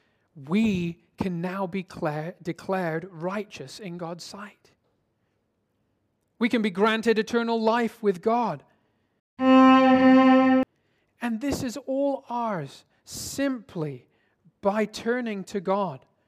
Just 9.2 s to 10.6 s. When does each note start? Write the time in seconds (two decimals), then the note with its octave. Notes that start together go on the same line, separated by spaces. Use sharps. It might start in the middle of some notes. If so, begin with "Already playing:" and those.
9.42 C4
9.97 C4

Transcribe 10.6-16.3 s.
And this is all ours simply by turning to God